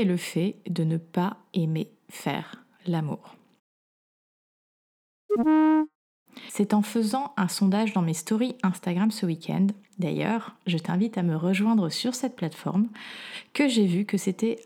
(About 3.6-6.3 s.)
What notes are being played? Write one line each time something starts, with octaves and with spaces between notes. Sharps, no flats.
G#4
A#3
D#4